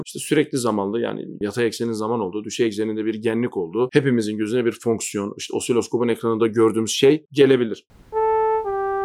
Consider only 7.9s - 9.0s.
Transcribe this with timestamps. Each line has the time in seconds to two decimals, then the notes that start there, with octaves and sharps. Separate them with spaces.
8.13 A4
8.65 G4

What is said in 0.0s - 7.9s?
İşte sürekli zamanlı yani yatay eksenin zaman olduğu, düşey ekseninde bir genlik olduğu, hepimizin gözüne bir fonksiyon, işte osiloskopun ekranında gördüğümüz şey gelebilir.